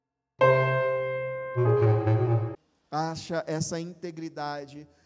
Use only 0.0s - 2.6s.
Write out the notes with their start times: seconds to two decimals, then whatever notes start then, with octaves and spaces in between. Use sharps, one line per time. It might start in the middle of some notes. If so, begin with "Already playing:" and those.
0.41 C3 C5
1.57 B2
1.65 A#2 G#4
1.81 A#2
1.86 A2
2.06 A2
2.17 B2
2.27 A#2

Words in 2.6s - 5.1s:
acha essa integridade,